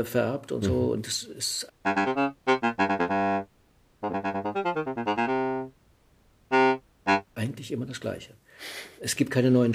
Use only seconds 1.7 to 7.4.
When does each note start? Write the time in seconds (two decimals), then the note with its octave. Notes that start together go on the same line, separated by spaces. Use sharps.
1.85 G2
1.96 G2
2.06 C3
2.16 C#3
2.48 C3
2.63 A#2
2.79 G2
2.89 G2
2.99 F2
3.09 G2
4.03 G#2
4.09 F2
4.13 G2
4.24 G2
4.34 G2
4.44 G#2
4.55 G3
4.65 F3
4.75 D#3
4.86 C3
4.96 A#2
5.06 G#2
5.17 A#2
5.27 C3
6.52 C3
7.07 G2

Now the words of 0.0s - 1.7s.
vererbt und so. Mhm. Und das ist